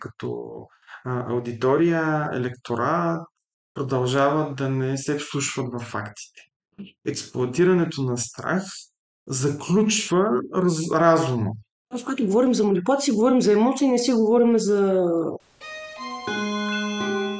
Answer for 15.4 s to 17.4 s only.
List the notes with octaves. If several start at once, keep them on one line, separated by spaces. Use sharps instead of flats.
D#5
B3 C6
G#3 G#4 F#6 D#7
F#6 E7
G4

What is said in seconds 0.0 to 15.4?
като аудитория, електорат, продължават да не се вслушват в фактите. Експлуатирането на страх заключва раз, разума. С което говорим за манипулация, говорим за емоции, не си говорим за...